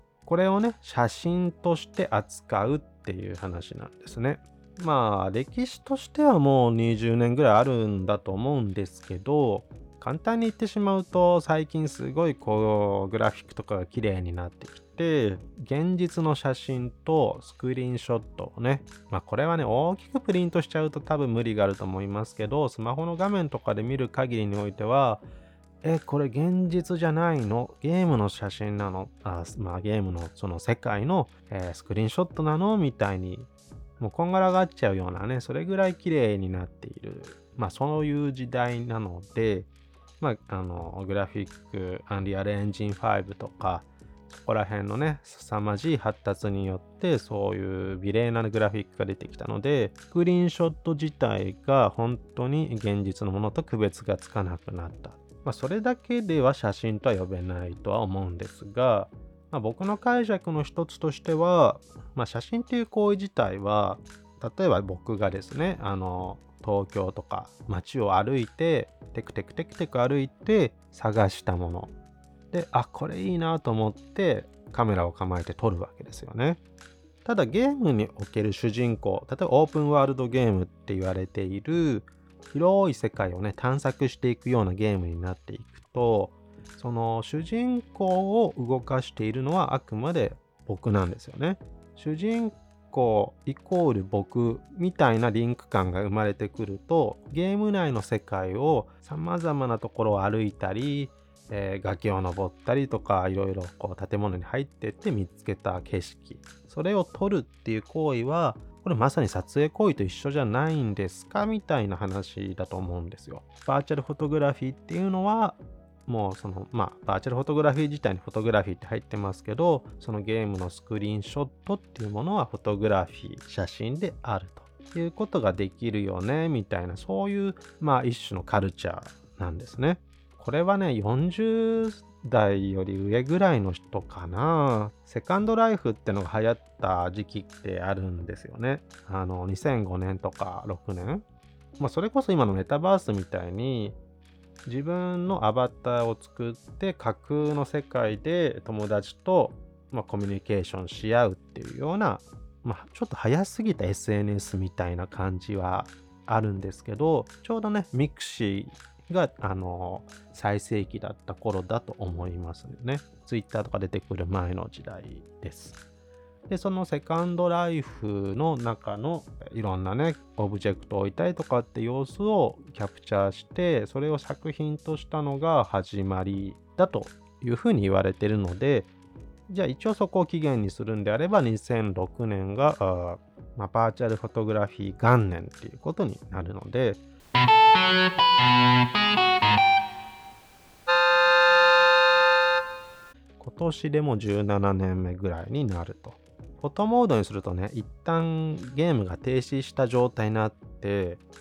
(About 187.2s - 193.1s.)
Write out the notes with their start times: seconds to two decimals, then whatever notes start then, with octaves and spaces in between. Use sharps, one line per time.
187.35 B2
187.48 A4
187.75 F#3
188.19 B4
188.38 B2
188.95 G#3
189.17 F#4
189.42 G#2
189.58 G5
190.88 C5 A5 D#6 F6